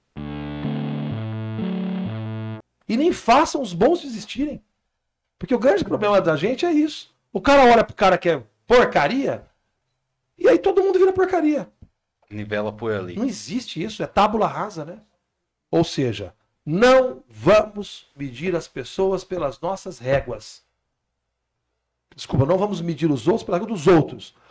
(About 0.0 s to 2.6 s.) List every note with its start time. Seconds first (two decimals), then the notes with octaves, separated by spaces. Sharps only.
0.17 D2
0.64 D3 A3 C4
1.11 A2
1.58 F#3 A3
2.05 A2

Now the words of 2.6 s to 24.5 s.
E nem façam os bons desistirem. Porque o grande problema da gente é isso. O cara olha pro cara que é porcaria, e aí todo mundo vira porcaria. Nivela por ali. Não existe isso, é tábula rasa, né? Ou seja, não vamos medir as pessoas pelas nossas réguas. Desculpa, não vamos medir os outros regras dos outros.